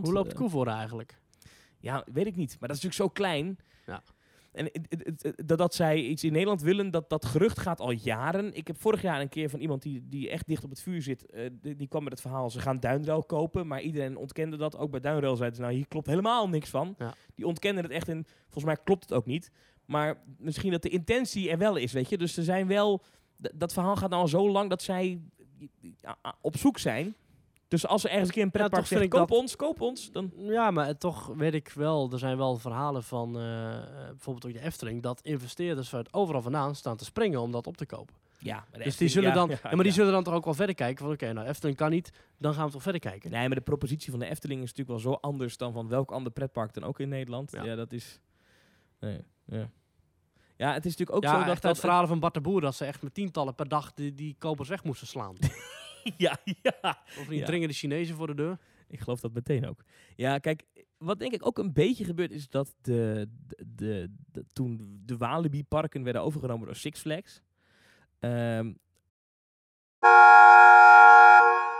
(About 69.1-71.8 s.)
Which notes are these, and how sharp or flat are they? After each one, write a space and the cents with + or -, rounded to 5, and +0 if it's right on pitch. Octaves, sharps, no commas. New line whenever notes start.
F#4 -35 A#4 +0 G#5 +0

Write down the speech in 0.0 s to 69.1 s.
Hoe loopt eh, Koevoorde eigenlijk? ja, weet ik niet. Maar dat is natuurlijk zo klein. Ja. En dat, dat zij iets in Nederland willen, dat, dat gerucht gaat al jaren. Ik heb vorig jaar een keer van iemand die, die echt dicht op het vuur zit, eh, die, die kwam met het verhaal, ze gaan Duinrail kopen. Maar iedereen ontkende dat. Ook bij Duinrail zeiden ze, nou hier klopt helemaal niks van. Ja. Die ontkenden het echt en volgens mij klopt het ook niet. Maar misschien dat de intentie er wel is, weet je. Dus ze zijn wel, dat verhaal gaat nou al zo lang dat zij op zoek zijn. Dus als ze ergens een keer een pretpark vind ik koop dat- ons, koop ons, dan... Ja, maar het- toch weet ik wel, er zijn wel verhalen van eh, bijvoorbeeld ook de Efteling, dat investeerders uit overal vandaan staan te springen om dat op te kopen. Ja, maar Dus die zullen ja, dan, ja, ja, maar die ja. zullen dan toch ook wel verder kijken van oké, nou Efteling kan niet, dan gaan we toch verder kijken. Nee, maar de propositie van de Efteling is natuurlijk wel zo anders dan van welk ander pretpark dan ook in Nederland. Ja, Ja. dat is... Nee, ja. ja, het is natuurlijk ook ja, zo echt dat... uit dat verhalen van Bart de Boer dat ze echt met tientallen per dag die, die kopers weg moesten slaan. ja, ja. of niet Ja. dringen de Chinezen voor de deur. Ik geloof dat meteen ook. Ja, kijk, wat denk ik ook een beetje gebeurd is dat de, de, de, de- toen de Walibi-parken werden overgenomen door Six Flags. ehm,